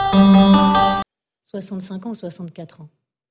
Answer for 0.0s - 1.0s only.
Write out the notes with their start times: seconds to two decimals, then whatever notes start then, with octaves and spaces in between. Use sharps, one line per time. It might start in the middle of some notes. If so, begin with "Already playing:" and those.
Already playing: G4
0.13 G3
0.34 G3
0.54 D4
0.75 G4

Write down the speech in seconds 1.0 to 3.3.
65 ans ou 64 ans?